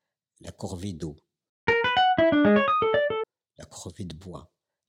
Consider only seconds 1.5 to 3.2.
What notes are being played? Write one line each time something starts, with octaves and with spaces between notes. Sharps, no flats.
A#4
B4
F#5
E4
D4
G#3
C#5
D#6
A4
D5
A4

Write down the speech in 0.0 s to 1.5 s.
la corvée d'eau,